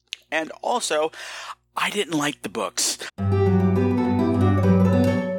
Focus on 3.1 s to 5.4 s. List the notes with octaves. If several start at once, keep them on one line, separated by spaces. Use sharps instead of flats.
G2
G4
F#3 F#4
E4 G4
B3 G4 B4
B4
F#4 A4
G2
E4 G4
G2
D4 F#4
C#5
F#3 G4 B4
B4
A4 C#5
B3
A4 C#5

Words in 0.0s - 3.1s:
And also, I didn't like the books.